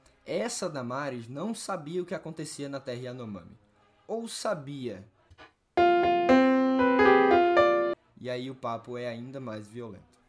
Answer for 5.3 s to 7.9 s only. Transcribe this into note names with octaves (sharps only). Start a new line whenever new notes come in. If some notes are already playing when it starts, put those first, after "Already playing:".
F4
F4
C4
B4
G#4
G4
F4
D5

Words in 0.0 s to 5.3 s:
Essa Damares não sabia o que acontecia na Terra Yanomami. Ou sabia,